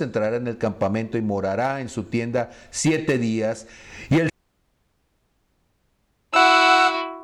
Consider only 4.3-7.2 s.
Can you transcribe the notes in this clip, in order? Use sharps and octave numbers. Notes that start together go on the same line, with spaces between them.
E4 F#4 F#5 E6